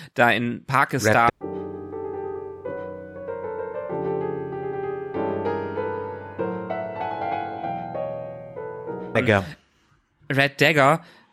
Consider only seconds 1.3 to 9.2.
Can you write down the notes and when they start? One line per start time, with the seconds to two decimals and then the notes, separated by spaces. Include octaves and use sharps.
1.41 F#2 D#3 F#3 A#3 D4 G4 A4
1.57 G#4
1.73 G#4
1.83 G#4
1.92 G4 A4
2.04 G#4
2.13 G4 A4
2.24 G#4
2.35 G4
2.65 F#2 D#3 F#3 B4 C#5
3.16 C#5
3.28 A#4 C5
3.43 A4 B4
3.58 A#4 C5
3.74 C5 D5
3.89 F2 C#3 F3 A3 D4 G4 A4
4.05 G4 A4
4.21 G#4
4.52 G4
4.63 G#4
4.73 G4
4.83 G#4
5.14 G2 E3 G#3 C#4 E4 G4 A4
5.45 G#4 A#4
5.76 A4 B4
6.39 A2 F#3 A3 A#4 C5
6.70 E5 F#5
6.96 A5
7.00 F#5 G#5
7.11 F#5 G#5
7.21 F5 G5
7.32 F#5 G#5
7.63 E2 B2 F#3 F5 G5
7.95 C#5 D#5
8.56 A4 B4
8.87 C2 B2 F#3 A#3 D#4 G#4 A#4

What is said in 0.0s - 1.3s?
da in Pakistan.